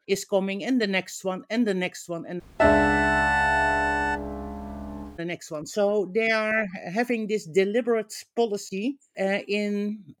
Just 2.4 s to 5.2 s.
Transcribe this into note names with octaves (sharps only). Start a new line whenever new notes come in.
C#2 D4 E5 F#5 A5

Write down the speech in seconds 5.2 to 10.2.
the next one. So they are having this deliberate policy uh, in